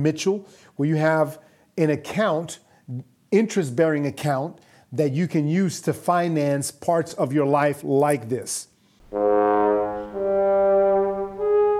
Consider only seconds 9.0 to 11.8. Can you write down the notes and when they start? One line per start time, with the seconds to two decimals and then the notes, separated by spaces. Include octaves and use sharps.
9.13 G#2
10.14 G3
11.39 G#4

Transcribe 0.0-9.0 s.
Mitchell, where you have an account interest bearing account that you can use to finance parts of your life like this.